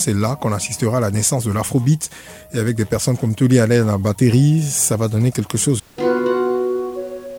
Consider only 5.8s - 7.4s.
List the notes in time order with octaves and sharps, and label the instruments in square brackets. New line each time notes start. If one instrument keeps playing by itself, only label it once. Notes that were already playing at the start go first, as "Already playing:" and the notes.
[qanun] B3 F4 F#4 [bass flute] B4
[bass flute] F#4 [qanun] F#5
[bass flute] C#5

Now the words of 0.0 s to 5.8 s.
C'est là qu'on assistera à la naissance de l'afrobeat. Et avec des personnes comme Tully Allen à la batterie, ça va donner quelque chose